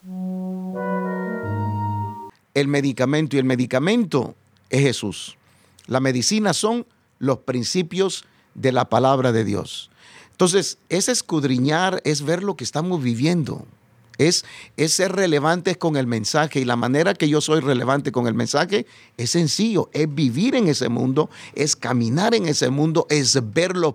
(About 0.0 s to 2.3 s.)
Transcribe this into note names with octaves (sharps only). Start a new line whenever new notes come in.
F#3
F#3 F#4 B4 D5
A#4 D#5
A3
G#2 A#5
G4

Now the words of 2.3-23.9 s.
el medicamento y el medicamento es Jesús. La medicina son los principios de la palabra de Dios. Entonces, es escudriñar, es ver lo que estamos viviendo. Es, ser relevantes con el mensaje y la manera que yo soy relevante con el mensaje es sencillo, es vivir en ese mundo, es caminar en ese mundo, es ver los